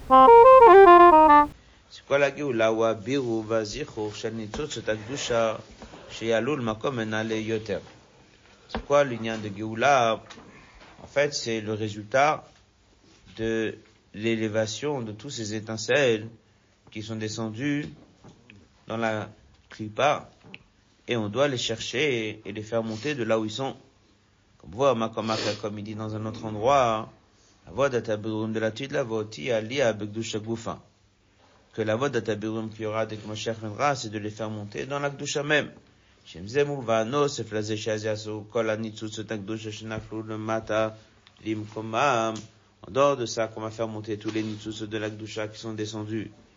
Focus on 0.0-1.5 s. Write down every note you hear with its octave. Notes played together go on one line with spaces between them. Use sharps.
C4
A#4
C5
A#4
F4
G4
F4
F4
D#4
D4